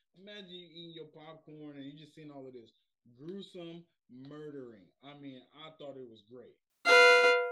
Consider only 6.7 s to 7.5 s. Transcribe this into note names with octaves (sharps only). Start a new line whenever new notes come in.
B4 F5